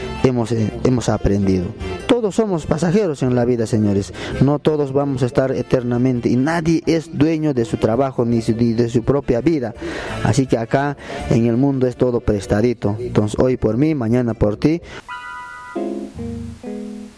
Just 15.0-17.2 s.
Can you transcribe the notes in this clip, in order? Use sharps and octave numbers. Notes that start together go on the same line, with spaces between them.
B5 D#6 F6 F#6 B6
G#3 C4 C#4 E4 F4
D#2 G#2 A#3
G#3 B3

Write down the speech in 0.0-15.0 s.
hemos, eh, hemos aprendido todos somos pasajeros en la vida, señores. No todos vamos a estar eternamente y nadie es dueño de su trabajo ni de su propia vida. Así que acá en el mundo es todo prestadito. Entonces, hoy por mí, mañana por ti,